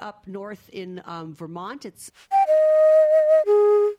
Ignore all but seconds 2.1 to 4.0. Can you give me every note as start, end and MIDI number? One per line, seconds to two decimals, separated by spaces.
2.32 2.43 79
2.47 3.42 75
3.46 3.86 68